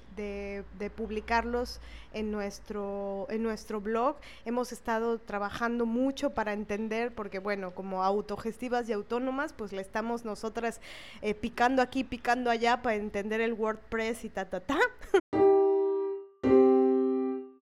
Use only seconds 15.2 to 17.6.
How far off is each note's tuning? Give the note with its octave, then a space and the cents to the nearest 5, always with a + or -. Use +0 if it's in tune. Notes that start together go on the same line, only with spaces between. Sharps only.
D#4 +45 G4 +0
C4 +0 G4 +0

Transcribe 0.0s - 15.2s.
de, publicarlos en nuestro, en nuestro blog. Hemos estado trabajando mucho para entender, porque bueno, como autogestivas y autónomas, pues le estamos nosotras eh, picando aquí, picando allá para entender el WordPress y ta, ta, ta.